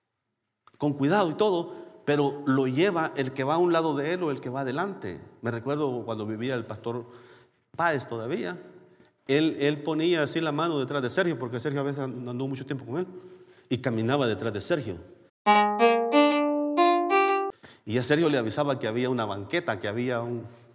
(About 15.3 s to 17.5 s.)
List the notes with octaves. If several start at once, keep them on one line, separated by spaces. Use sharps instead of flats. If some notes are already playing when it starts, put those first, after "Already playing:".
G#3
A#3
D4
F4
G4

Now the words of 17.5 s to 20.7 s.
Y a Sergio le avisaba que había una banqueta, que había un,